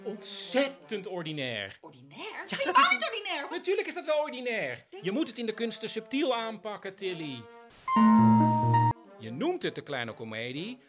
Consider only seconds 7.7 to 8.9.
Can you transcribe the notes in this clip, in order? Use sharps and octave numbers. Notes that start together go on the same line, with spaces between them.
C6
A3 A#5
A#2
D#4
A#2
A#5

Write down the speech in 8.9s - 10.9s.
Je noemt het de kleine komedie,